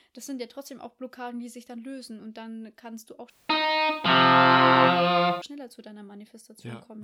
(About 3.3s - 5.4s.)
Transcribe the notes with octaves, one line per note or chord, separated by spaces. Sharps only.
D#4
C3 F3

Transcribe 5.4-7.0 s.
schneller zu deiner Manifestation ja, kommen.